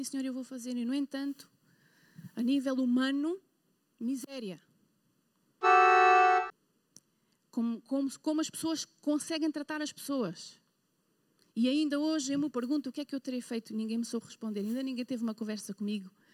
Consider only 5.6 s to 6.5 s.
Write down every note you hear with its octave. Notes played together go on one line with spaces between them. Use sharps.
F#4 G4 A4 E6